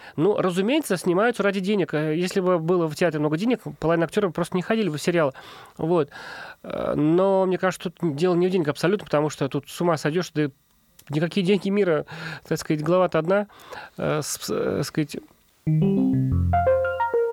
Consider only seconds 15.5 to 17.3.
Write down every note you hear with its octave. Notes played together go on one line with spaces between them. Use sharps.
D#3
G3
C4
C3
F2
F5
C5
F6
A#5
A#4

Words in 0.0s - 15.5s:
Ну, разумеется, снимаются ради денег. Э, Если бы было в театре много денег, половина актеров просто не ходили бы в сериал. Вот. Э, Но мне кажется, тут дело не в деньгах абсолютно, потому что тут с ума сойдешь, да никакие деньги мира, так сказать, глава-то одна, э, с, э, так сказать,